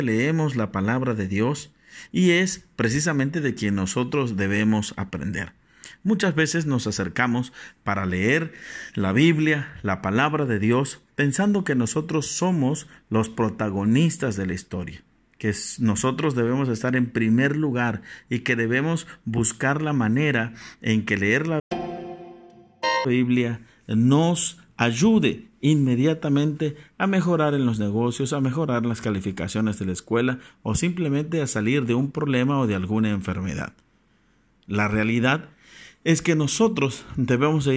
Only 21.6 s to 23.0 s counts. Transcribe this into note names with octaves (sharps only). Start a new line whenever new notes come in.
F3 B3 F4
D#4 C5 A#5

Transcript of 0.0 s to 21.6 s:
leemos la palabra de Dios y es precisamente de quien nosotros debemos aprender. Muchas veces nos acercamos para leer la Biblia, la palabra de Dios, pensando que nosotros somos los protagonistas de la historia, que nosotros debemos estar en primer lugar y que debemos buscar la manera en que leer la